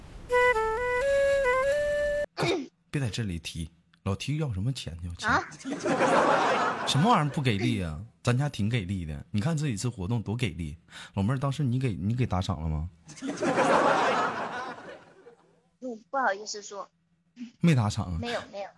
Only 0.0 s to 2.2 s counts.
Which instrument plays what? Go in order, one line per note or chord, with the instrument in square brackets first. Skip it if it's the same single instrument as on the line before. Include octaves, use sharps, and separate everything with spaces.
[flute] B4
A4
B4
C#5
B4
C5
C#5
D5